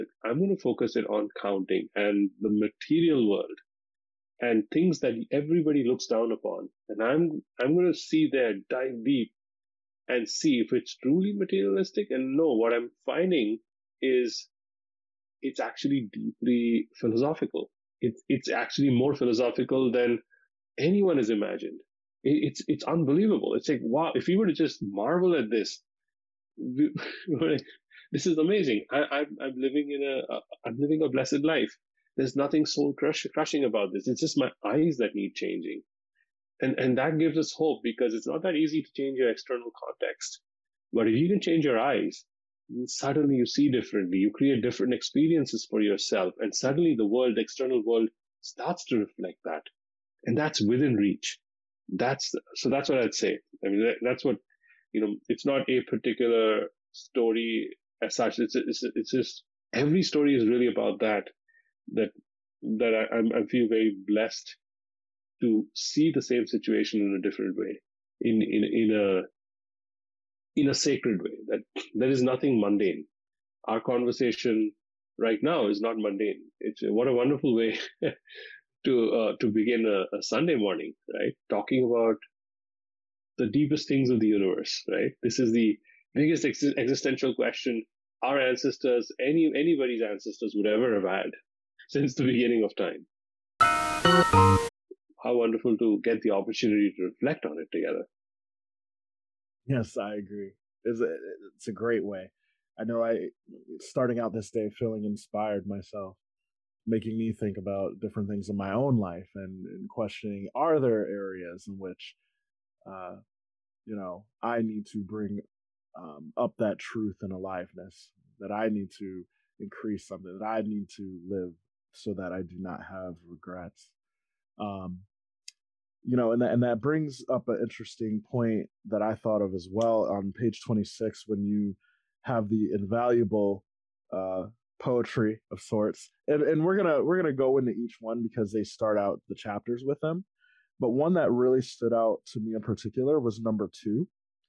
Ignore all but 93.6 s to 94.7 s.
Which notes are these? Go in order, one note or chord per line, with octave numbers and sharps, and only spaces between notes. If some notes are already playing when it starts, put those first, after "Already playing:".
D#4 F5 E6 F#6
F3 F#4 A#5 E6 F#6 F#7
G2 A#4 A#5 C6 D#6 E6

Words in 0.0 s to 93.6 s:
Like I'm going to focus it on counting and the material world and things that everybody looks down upon. And I'm, I'm going to see there, dive deep and see if it's truly materialistic. And no, what I'm finding is it's actually deeply philosophical. It's, it's actually more philosophical than anyone has imagined. it's, it's unbelievable. It's like, wow, if you were to just marvel at this, this is amazing. I, I'm, I'm living in a, I'm living a blessed life. There's nothing soul crush, crushing about this. It's just my eyes that need changing. And, and that gives us hope because it's not that easy to change your external context. But if you can change your eyes, suddenly you see differently. You create different experiences for yourself. And suddenly the world, the external world starts to reflect that. And that's within reach. that's so that's what I'd say. I mean, that's what you know. It's not a particular story as such. It's it's it's just every story is really about that. That that I, I feel very blessed to see the same situation in a different way, in in in a in a sacred way. That there is nothing mundane. Our conversation right now is not mundane. It's what a wonderful way to uh, to begin a, a, Sunday morning, right? Talking about the deepest things of the universe, right? This is the biggest ex- existential question our ancestors, any anybody's ancestors, would ever have had since the beginning of time.